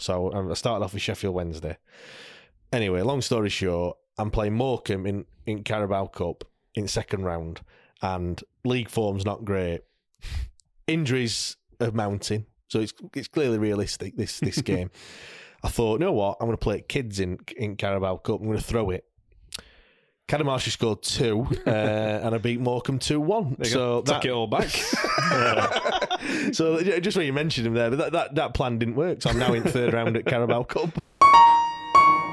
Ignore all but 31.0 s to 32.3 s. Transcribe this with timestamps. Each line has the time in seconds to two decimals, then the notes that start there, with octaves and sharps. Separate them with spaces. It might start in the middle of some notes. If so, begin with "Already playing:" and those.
31.21 C#6
31.34 A#5
31.95 C#6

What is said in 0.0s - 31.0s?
So I started off with Sheffield Wednesday. Anyway, long story short, I'm playing Morecambe in in Carabao Cup in second round, and league form's not great. Injuries are mounting, so it's it's clearly realistic this this game. I thought, you know what? I'm going to play kids in in Carabao Cup. I'm going to throw it. Cadamarshi scored two, uh, and I beat Morecambe two one. So take that, it all back. so just when you mentioned him there, but that, that, that plan didn't work. So I'm now in third round at Carabao Cup.